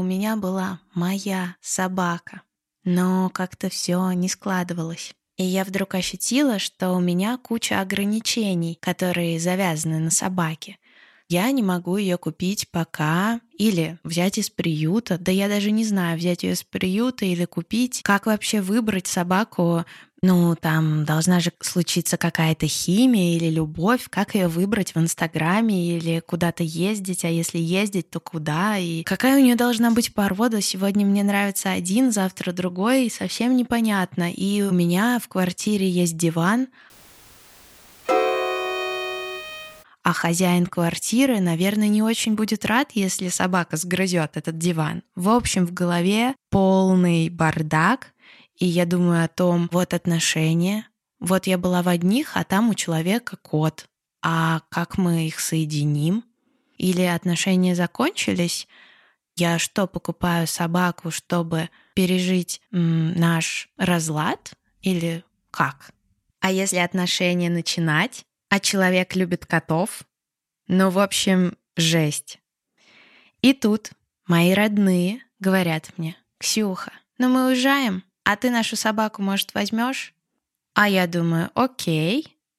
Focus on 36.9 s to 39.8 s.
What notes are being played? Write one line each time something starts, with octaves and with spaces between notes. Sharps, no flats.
D#4 E4 F#4 A4 C5 D#5 F#5 E6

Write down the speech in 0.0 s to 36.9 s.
меня была моя собака. Но как-то все не складывалось. И я вдруг ощутила, что у меня куча ограничений, которые завязаны на собаке. Я не могу ее купить пока или взять из приюта. Да я даже не знаю, взять ее из приюта или купить. Как вообще выбрать собаку ну, там должна же случиться какая-то химия или любовь, как ее выбрать в Инстаграме или куда-то ездить, а если ездить, то куда, и какая у нее должна быть порода. Сегодня мне нравится один, завтра другой, совсем непонятно. И у меня в квартире есть диван,